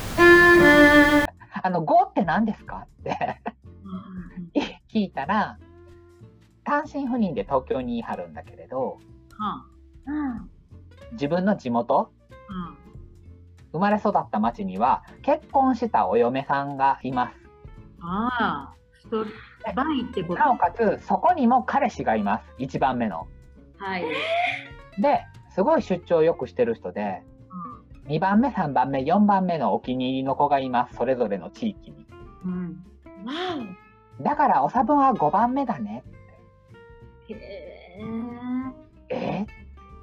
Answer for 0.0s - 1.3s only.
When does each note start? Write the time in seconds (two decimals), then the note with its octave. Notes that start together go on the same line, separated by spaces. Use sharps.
0.18 F4
0.61 D4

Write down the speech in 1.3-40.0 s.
あの、5って何ですか？って。聞いたら、単身赴任で東京に言い張るんだけれど、はうん。自分の地元、あ生まれ育った町には結婚したお嫁さんがいます。ああ一人倍ってことなおかつ、そこにも彼氏がいます。1番目の。はいで、すごい出張よくしてる人で、2番目、3番目、4番目のお気に入りの子がいます。それぞれの地域に。うんわ だから、おさぶんは5番目だね。へええ